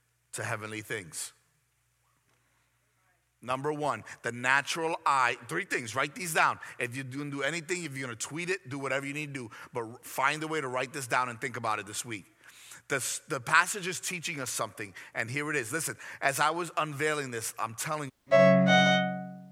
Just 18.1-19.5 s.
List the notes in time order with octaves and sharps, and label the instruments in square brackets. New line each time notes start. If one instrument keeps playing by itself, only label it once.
[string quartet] C#3 F#3 C#5 E5
D#5 F#5